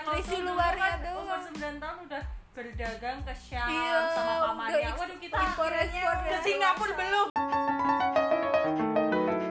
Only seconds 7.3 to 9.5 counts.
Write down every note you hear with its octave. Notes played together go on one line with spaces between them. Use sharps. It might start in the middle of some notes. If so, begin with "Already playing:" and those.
C#4 A5
C#4 A5
C#4 A5
B5
C#4 A5
C#4 F#5
C#4 D#5
E4 D#5
E4 C#5
D#5
D#3
A3
D#3 D#5
F#3 B4
E4 A4